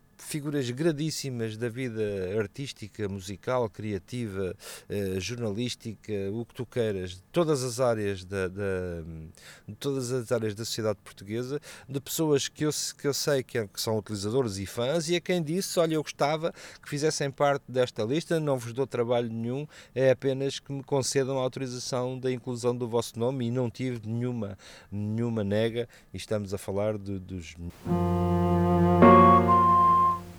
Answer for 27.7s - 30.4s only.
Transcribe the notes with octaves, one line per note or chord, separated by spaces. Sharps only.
F#2 F3
F#3 A#3 C#6
C6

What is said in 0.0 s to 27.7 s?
figuras gradíssimas da vida artística, musical, criativa, eh, jornalística, o que tu queiras, todas as áreas da, da, todas as áreas da sociedade portuguesa, de pessoas que eu, que eu sei que, é, que, são utilizadores e fãs e a quem disse, olha, eu gostava que fizessem parte desta lista, não vos dou trabalho nenhum, é apenas que me concedam a autorização da inclusão do vosso nome e não tive nenhuma, nenhuma nega e estamos a falar de, dos,